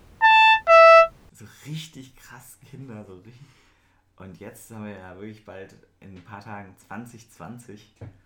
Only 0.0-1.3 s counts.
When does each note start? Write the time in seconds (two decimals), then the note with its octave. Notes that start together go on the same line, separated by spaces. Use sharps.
0.22 A5
0.68 E5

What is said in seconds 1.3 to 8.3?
So richtig krass Kinder, so richtig... Und jetzt haben wir ja wirklich bald in ein paar Tagen 2020.